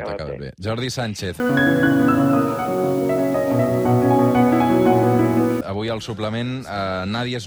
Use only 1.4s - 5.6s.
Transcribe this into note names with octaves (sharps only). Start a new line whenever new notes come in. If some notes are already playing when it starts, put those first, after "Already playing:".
Already playing: B3 F#6
C#3
G#6
E3
C#3 F#6
B3
E6
C#3
A#3 D#6
C#4
F#5
F#3
C#3
A#3
E5
C#4
C#4 D#5
B2
E5
F#3
B2 F#5
C#4
G#5
B2
B3 F#5
E4
G#5
F#3
A#2 F#5
B3
E4
B3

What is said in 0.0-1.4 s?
tot acabat bé. Jordi Sánchez,